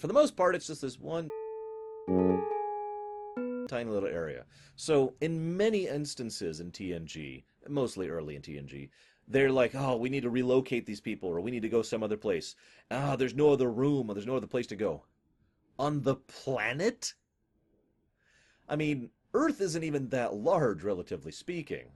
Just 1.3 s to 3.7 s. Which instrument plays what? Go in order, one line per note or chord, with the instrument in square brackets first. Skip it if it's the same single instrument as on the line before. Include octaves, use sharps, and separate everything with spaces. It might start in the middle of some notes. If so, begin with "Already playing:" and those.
Already playing: [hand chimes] A4 A5
[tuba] F#2 [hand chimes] G#4 G#5
[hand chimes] A4 A5
G#4 G#5
G#4 G#5
B3 B4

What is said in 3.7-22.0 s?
tiny little area. So, in many instances in TNG, mostly early in TNG, they're like, oh, we need to relocate these people, or we need to go some other place. Ah, there's no other room, or there's no other place to go. On the planet? I mean, Earth isn't even that large, relatively speaking,